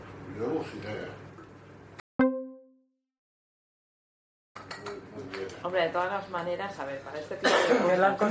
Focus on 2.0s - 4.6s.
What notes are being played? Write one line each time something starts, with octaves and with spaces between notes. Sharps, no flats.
C4 C5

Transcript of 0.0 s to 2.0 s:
yo aluciné.